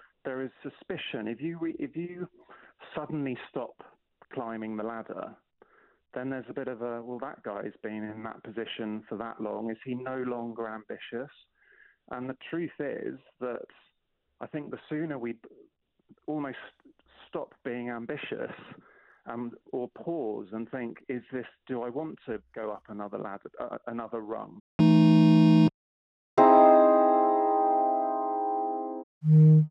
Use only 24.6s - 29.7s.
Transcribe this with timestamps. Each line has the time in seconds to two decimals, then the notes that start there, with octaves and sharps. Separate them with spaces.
24.79 E3 A3 D#4
26.37 C4 D#4 E4 G#4
29.23 D#3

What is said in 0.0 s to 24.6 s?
there is suspicion. If you re, if you suddenly stop climbing the ladder, then there's a bit of a well, that guy's been in that position for that long. Is he no longer ambitious? And the truth is that I think the sooner we almost stop being ambitious um, or pause and think, is this, do I want to go up another ladder, uh, another rung?